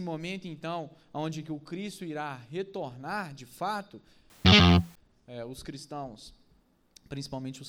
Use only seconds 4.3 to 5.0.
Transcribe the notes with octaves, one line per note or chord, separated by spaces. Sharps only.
F#2
G#3
F2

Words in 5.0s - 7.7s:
é, os cristãos, principalmente os